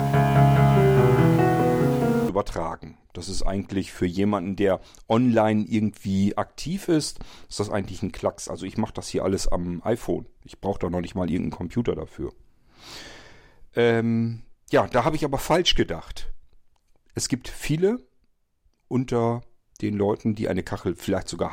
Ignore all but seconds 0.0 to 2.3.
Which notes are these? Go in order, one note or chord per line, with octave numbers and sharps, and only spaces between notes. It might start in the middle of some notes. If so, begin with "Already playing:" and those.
Already playing: C#2
C#2
C#2
C#2
G3
B2
E3
F#4
B3
C#3
A#3